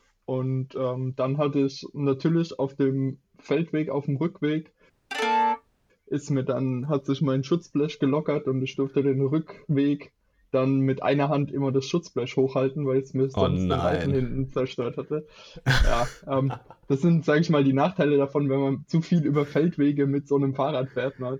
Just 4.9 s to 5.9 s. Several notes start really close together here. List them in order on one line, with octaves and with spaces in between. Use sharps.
G4 D4 A4 A#3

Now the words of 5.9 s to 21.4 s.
ist mir dann, hat sich mein Schutzblech gelockert und ich durfte den Rückweg dann mit einer Hand immer das Schutzblech hochhalten, weil es mir Oh sonst den Reifen hinten zerstört hatte. Ja, ähm, das sind, sage ich mal, die Nachteile davon, wenn man zu viel über Feldwege mit so einem Fahrrad fährt, ne?